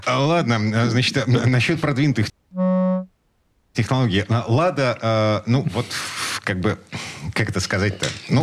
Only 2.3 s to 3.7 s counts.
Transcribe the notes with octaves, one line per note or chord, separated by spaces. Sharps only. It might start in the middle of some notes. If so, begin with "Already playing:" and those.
F#3